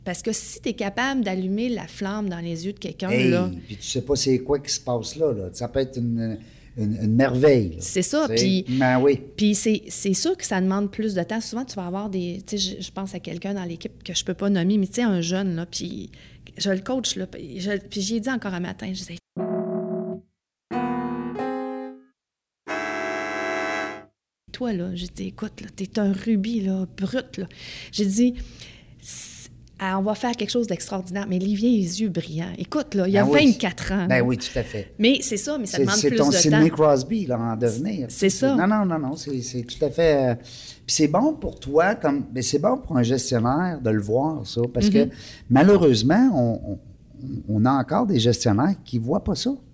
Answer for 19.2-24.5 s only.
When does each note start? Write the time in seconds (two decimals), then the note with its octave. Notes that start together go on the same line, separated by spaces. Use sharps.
19.37 F3 G#3 A3 F#4 D#5 E5
20.71 D#1 A#3 B3
21.35 C4 G#4
22.68 D2 G#2 E4 F#4 E5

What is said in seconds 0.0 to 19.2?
Parce que si tu es capable d'allumer la flamme dans les yeux de quelqu'un, Hey, là, puis tu sais pas c'est quoi qui se passe là, là. Ça peut être une, une, une merveille. C'est ça, puis- Ben oui. Puis c'est, sûr que ça demande plus de temps. Souvent, tu vas avoir des. Tu sais, je, je pense à quelqu'un dans l'équipe que je peux pas nommer, mais tu sais, un jeune, là, puis je le coach, là, puis je- puis j'y ai dit encore un matin, je disais,